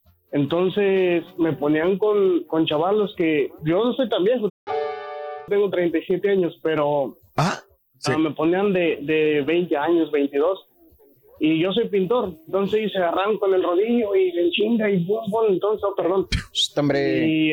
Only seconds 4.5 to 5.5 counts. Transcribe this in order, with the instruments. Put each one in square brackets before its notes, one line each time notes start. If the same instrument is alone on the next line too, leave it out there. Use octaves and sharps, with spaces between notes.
[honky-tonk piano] G#4 A4 D5 F#5